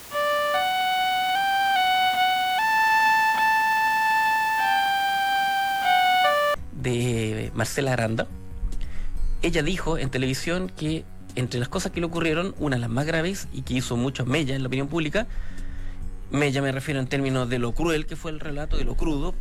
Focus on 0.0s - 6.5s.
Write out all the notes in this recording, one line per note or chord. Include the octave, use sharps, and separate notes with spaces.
D5
F#5
G5
F#5
F#5
A5
A5
G5
F#5
D5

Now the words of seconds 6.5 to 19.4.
de Marcela Aranda, ella dijo en televisión que entre las cosas que le ocurrieron, una de las más graves y que hizo mucho mella en la opinión pública, mella me refiero en términos de lo cruel que fue el relato, de lo crudo,